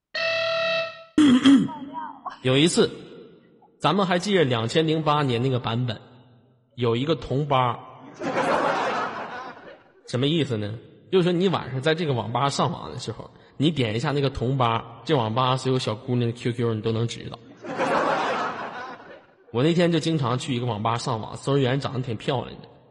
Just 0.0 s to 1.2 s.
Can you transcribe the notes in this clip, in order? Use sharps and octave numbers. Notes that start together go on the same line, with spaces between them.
D#5 E5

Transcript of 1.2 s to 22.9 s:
爆料。有一次，咱们还记着两千零八年那个版本，有一个同吧，什么意思呢？就是说你晚上在这个网吧上网的时候，你点一下那个同吧，这网吧所有小姑娘的 QQ 你都能知道。我那天就经常去一个网吧上网，收银员长得挺漂亮的。